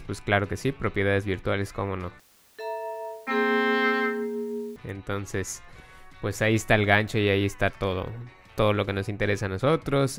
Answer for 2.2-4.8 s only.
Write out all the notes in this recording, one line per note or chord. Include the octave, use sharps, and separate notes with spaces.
A4 E5 A#5
A#3 C4 G#4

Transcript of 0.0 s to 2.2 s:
Pues claro que sí, propiedades virtuales, cómo no.